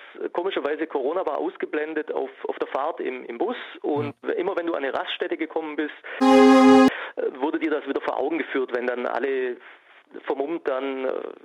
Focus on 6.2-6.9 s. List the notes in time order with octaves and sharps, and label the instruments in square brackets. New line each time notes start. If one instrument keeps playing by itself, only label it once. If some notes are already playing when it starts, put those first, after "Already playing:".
Already playing: [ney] C4 [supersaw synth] G#4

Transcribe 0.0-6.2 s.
es komischerweise, Corona war ausgeblendet auf, auf der Fahrt im, im Bus und ja. immer wenn du an eine Raststätte gekommen bist,